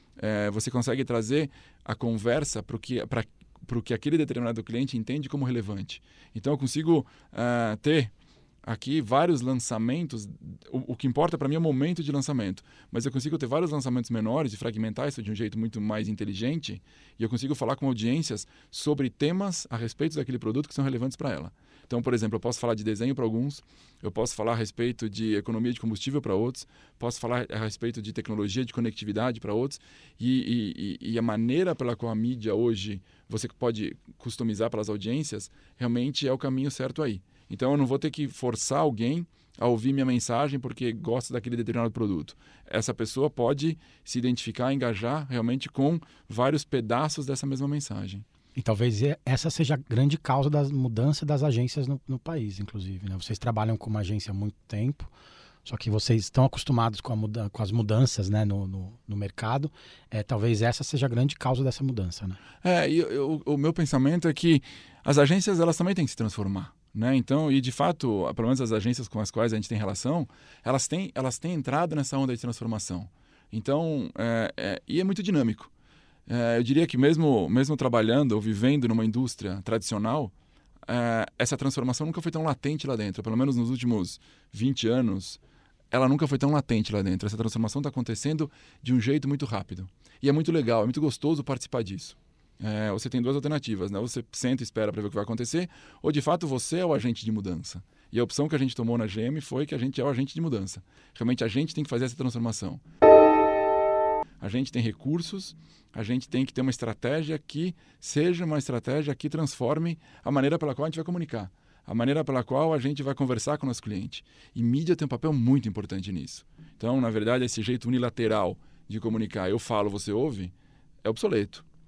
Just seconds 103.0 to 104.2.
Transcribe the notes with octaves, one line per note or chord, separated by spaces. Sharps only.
D#4 G4 A4 D#5